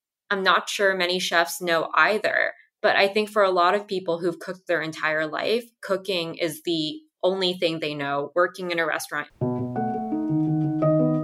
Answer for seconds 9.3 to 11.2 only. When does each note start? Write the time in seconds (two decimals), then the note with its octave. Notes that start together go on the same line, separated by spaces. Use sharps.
9.41 B2
9.59 B2
9.76 A3 F#5
9.94 A3
10.12 D#4
10.29 D#3
10.47 D#3
10.64 D#3
10.82 D#3 D#5
10.99 B3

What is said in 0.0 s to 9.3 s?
I'm not sure many chefs know either. But I think for a lot of people who've cooked their entire life, cooking is the only thing they know. Working in a restaurant